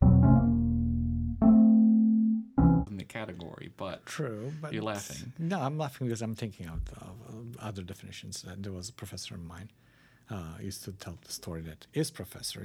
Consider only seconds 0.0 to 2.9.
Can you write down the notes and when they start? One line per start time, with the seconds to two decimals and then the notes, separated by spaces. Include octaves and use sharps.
0.02 E2 B2 F#3 C4
0.23 G1 C3 A3 C#4
0.36 E1 A#3
1.42 A3 C4
2.58 C2 E3 C4 C#4